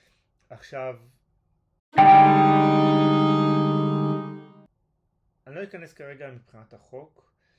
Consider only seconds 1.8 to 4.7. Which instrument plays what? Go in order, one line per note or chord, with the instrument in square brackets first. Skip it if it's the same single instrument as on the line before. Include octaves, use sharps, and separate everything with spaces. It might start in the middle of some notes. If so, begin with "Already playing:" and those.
[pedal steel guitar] D3 G3 G#3 [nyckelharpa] D#4 [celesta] G5